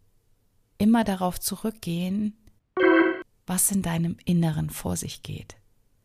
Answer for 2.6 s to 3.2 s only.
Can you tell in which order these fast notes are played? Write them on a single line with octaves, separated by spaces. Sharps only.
F#4 C5 E4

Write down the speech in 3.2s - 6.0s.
was in deinem Inneren vor sich geht.